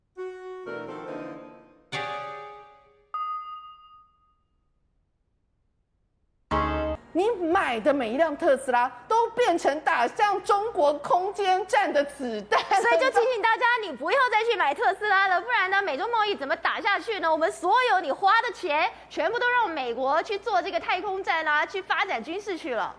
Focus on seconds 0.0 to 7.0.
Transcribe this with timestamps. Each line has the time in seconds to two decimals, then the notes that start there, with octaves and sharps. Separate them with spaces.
0.17 F#4
0.65 B2 E3 A3 D4 A#4
0.88 D#3 F3 C4 F#4 A4
1.06 D3 E3 F3 A#3 D#4 C5
1.92 G4 G#4 C#5 D5 F#5
3.14 D#6
6.51 D2 C#4 D#4 G#4 A4 A#5 C6 C#6